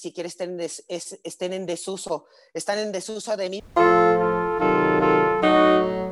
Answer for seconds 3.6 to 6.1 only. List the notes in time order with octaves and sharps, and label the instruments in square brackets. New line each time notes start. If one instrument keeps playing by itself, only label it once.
[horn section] A2 F3 F4 A4
F4 A4
C3 D#3 F#3 F4 A4
F4 A4
A2 F#3 D#4 F#4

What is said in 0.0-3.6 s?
siquiera estén, en des- es- estén en desuso, están en desuso de mi